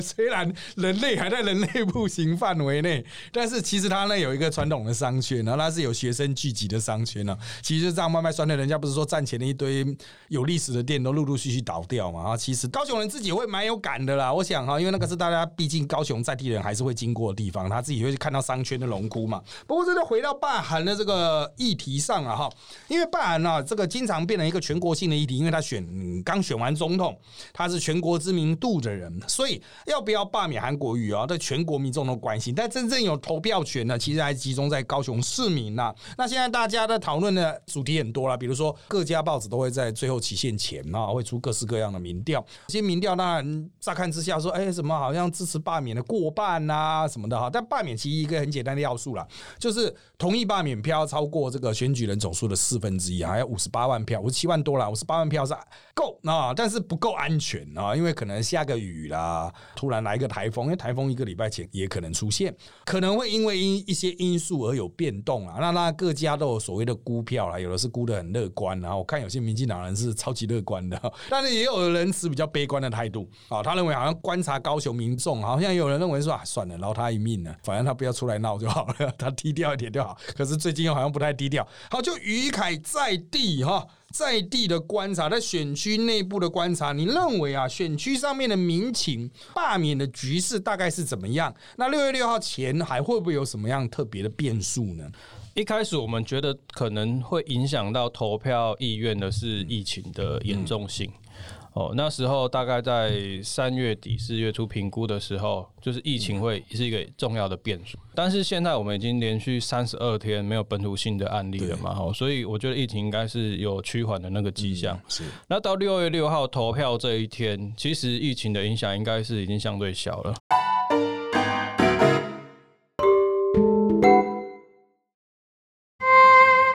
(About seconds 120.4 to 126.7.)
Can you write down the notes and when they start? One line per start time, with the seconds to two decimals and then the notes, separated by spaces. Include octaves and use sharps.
120.51 F#5 A5 B5
120.90 D4 A#4
121.33 G#1 B3 D#4 G5
121.78 D2 F#3 B3 E5 D7
121.99 C#3 G#3 E4 F#4 A#4
122.99 G4 D5 C6
123.54 G#3 A4
123.90 E4
124.03 D4 G4 B4 F#5
126.05 C5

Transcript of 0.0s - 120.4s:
虽然人类还在人类步行范围内， 但是其实它呢有一个传统的商圈，然后它是有学生聚集的商圈呢。其实这样慢慢算的，人家不是说站前的一堆有历史的店都陆陆续续倒掉嘛？啊，其实高雄人自己会蛮有感的啦。我想哈，因为那个是大家毕竟高雄在地人还是会经过的地方，他自己会去看到商圈的龙窟嘛。不过这个回到霸韩。那这个议题上啊，哈，因为拜韩呢，这个经常变成一个全国性的议题，因为他选刚选完总统，他是全国知名度的人，所以要不要罢免韩国瑜啊，对全国民众都关心。但真正有投票权呢，其实还集中在高雄市民呐。那现在大家的讨论的主题很多了，比如说各家报纸都会在最后期限前啊，会出各式各样的民调。这些民调当然乍看之下说，哎，什么好像支持罢免的过半啊什么的哈。但罢免其实一个很简单的要素啦，就是同意罢免。票超过这个选举人总数的四分之一，还有五十八万票，五十七万多了，五十八万票是够啊，但是不够安全啊，因为可能下个雨啦，突然来一个台风，因为台风一个礼拜前也可能出现，可能会因为因一些因素而有变动啊。那那各家都有所谓的估票啦，有的是估的很乐观，然后我看有些民进党人是超级乐观的， 但是也有人持比较悲观的态度啊。他认为好像观察高雄民众，好像有人认为说啊，算了，饶他一命了，反正他不要出来闹就好了， 他低调一点就好。可是最近好像不太低调，好，就于凯在地哈，在地的观察，在选区内部的观察，你认为啊，选区上面的民情罢免的局势大概是怎么样？那六月六号前还会不会有什么样特别的变数呢？一开始我们觉得可能会影响到投票意愿的是疫情的严重性。哦，那时候大概在三月底四月初评估的时候，就是疫情会是一个重要的变数。但是现在我们已经连续三十二天没有本土性的案例了嘛，哦，所以我觉得疫情应该是有趋缓的那个迹象。是。那到六月六号投票这一天，其实疫情的影响应该是已经相对小了。